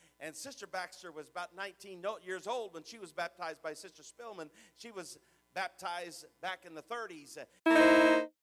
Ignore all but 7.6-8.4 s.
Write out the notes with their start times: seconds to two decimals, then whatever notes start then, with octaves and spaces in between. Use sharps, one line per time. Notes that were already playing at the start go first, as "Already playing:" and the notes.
7.66 E4
7.70 A#3
7.75 D#4
7.80 C5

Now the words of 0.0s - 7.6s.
and Sister Baxter was about 19 years old when she was baptized by Sister Spillman. She was baptized back in the 30s,